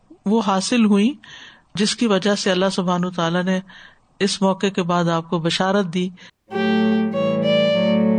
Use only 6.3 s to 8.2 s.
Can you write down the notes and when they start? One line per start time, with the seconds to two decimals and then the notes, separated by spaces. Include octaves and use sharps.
6.52 A2 F#3 A3 G4
7.12 A2 E3 G3 C#5
7.43 D5
7.74 A2 F#3 A3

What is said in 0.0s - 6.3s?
وہ حاصل ہوئی جس کی وجہ سے اللہ سبحان تعالیٰ نے اس موقع کے بعد آپ کو بشارت دی